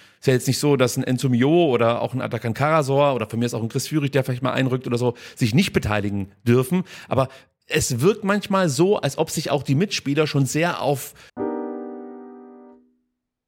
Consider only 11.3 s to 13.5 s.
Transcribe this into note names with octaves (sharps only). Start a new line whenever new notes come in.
B3 D4 D#4 G4 A#4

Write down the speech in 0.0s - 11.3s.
Ist ja jetzt nicht so, dass ein Enzo Mio oder auch ein Atakan Karasor oder von mir ist auch ein Chris Führig, der vielleicht mal einrückt oder so, sich nicht beteiligen dürfen. Aber es wirkt manchmal so, als ob sich auch die Mitspieler schon sehr auf